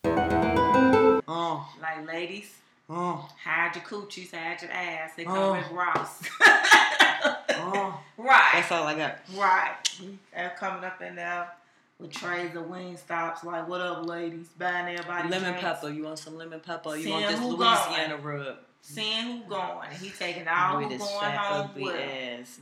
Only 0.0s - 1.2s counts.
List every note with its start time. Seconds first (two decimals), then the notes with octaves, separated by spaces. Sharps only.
0.04 E2
0.17 F#5
0.30 E2
0.42 A#3
0.56 B4
0.74 C4
0.93 A4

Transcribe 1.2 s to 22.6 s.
Oh, Like, ladies, oh, hide your coochies, hide your ass. Here come Oh. Rick Ross. oh. right. That's all I got. Right. They're coming up in there with trays of wing stops. Like, what up, ladies? Buying everybody lemon drinks, pepper. You want some lemon pepper? You Seeing want this Louisiana rub? Seeing who going. And he taking all With who going home with ass.